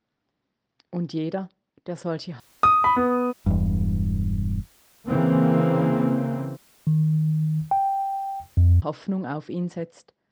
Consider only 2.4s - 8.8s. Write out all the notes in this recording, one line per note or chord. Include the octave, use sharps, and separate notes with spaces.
D#6
B5
B3
E1 E2 G2
C#3 E3 A#3 C4
D#3
G5
F2